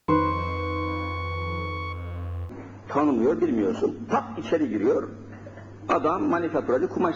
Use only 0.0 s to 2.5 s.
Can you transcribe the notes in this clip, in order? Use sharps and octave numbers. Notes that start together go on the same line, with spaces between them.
F2 D#3 B4 C5 C#6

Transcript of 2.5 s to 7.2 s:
Tanımıyor, bilmiyorsun. Tak içeri giriyor. Adam manifaturacı kumaş